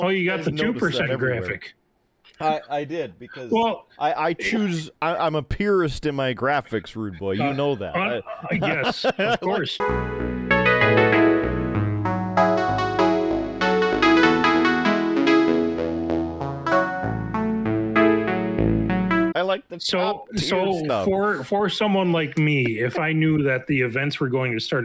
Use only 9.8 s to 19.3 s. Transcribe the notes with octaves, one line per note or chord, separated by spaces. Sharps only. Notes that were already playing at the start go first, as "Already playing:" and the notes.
Already playing: G#3 F#4 G#4 A4 B4
B1
B1
B1 A4 C#5
B4 D#5
A2 G#4 B4
F#4 A4
G#3 E4 G#4
B1
G#2
F#3
F#3 E4 G#4
F#4
G#1
F#4
F#3 E4 G#4
G#1
F#3 F#4 A4
F#4
G#1
E4 G#4
B4
E2 F#4 A4
E4 G#4
E2
F#4
G#3 E4
C#3
E4 G#4
E2
E2
E2
C#3
E4
F#3 F#4
A1
A3
A2
A3 E4 G#4
F#3
A1
F#3
E4